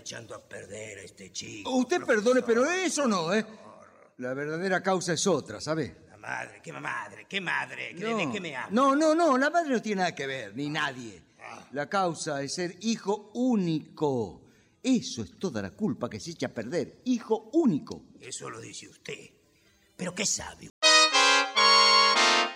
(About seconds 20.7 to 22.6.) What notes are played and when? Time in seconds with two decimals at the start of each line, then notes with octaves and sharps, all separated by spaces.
20.83 D#4 B4 D#5
21.13 C#4 G#4 B4 C5 G5
21.56 G#3 A#4 C#5 C6 C#6
22.15 A3 A#3 C4 D#4 F4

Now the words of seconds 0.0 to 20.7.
echando a perder este chico. Usted perdone, pero eso no, ¿eh? La verdadera causa es otra, ¿sabe? La madre, ¿qué madre? ¿Qué madre? ¿De- No. ¿De qué me habla? no, no, no, la madre no tiene nada que ver, ni nadie. La causa es ser hijo único. Eso es toda la culpa que se echa a perder. Hijo único. Eso lo dice usted. ¿Pero qué sabe